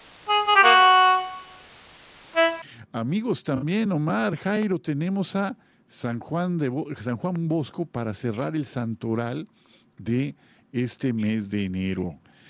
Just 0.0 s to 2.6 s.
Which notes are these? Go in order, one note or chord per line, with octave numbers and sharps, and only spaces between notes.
G#4
G#4
G4
A#3 F#4
E4